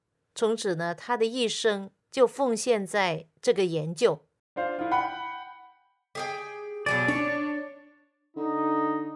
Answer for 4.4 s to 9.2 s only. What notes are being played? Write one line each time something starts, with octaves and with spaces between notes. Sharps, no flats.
D4 F4 C5 F5
E4 F4
F#5 G5 B5 F#6
G4 G#4 G5
B2 F#3 G#4 D5
D4 C#5
D3 D#4